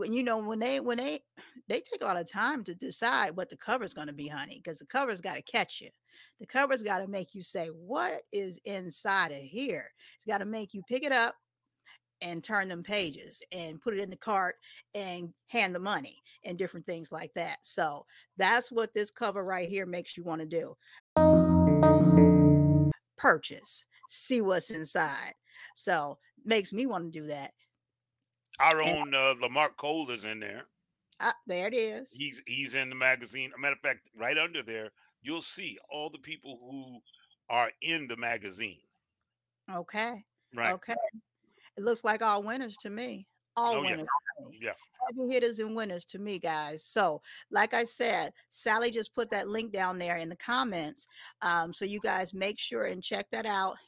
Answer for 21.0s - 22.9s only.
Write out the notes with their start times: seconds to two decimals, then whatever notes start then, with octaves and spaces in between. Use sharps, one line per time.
21.16 F2 D#4
21.33 F2
21.49 F2
21.67 D3
21.83 D3 D#4
22.00 F2
22.17 D3